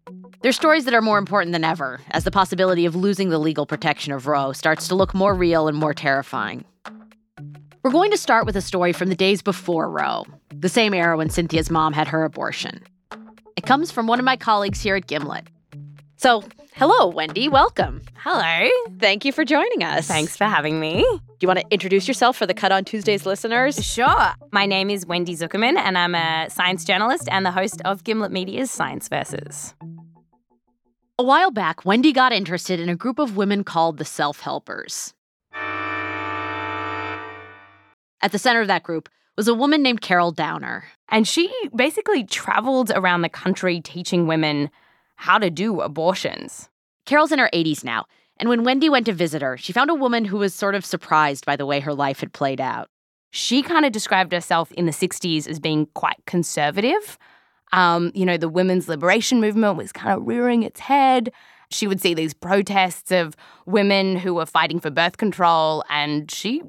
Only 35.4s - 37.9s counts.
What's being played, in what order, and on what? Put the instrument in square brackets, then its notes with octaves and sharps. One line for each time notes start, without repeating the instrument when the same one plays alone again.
[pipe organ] G2 D#4 F#4 A4 D6 A6